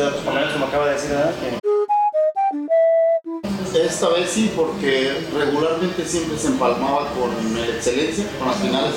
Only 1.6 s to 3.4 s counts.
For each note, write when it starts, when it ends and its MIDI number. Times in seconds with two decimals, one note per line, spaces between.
1.64 1.84 68
1.89 2.08 80
2.13 2.29 75
2.36 2.49 79
2.52 2.69 62
2.69 3.16 76
3.25 3.37 64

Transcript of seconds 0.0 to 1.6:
otros torneos, como acaba de decir, ¿verdad?